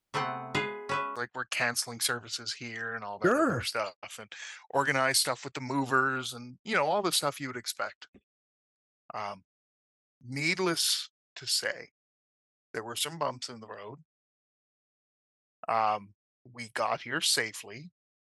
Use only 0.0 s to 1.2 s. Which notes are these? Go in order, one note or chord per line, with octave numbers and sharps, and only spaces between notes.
C3 A3 B3 C4 F#5
G#3 G#4 B4 F5
C#4 B4 E5